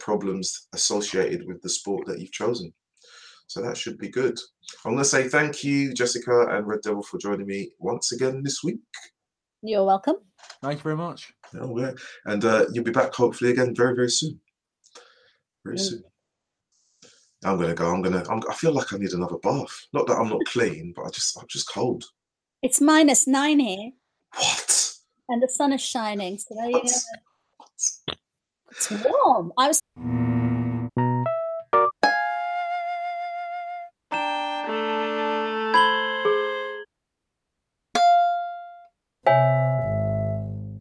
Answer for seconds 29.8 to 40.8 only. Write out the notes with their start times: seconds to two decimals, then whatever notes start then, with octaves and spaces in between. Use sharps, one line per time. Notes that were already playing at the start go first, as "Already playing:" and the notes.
30.00 E2 A#2
30.97 B2 A#5
31.26 E5
31.73 F#4 A#4 D5 D6
32.03 F5 G#5
34.12 D4 G5 A#5 E7
34.66 A3
35.74 C5 B5 G#6 F#7 G7
36.25 G#4
37.95 F5
39.27 C3 C#5 E5 G#5
39.83 G#1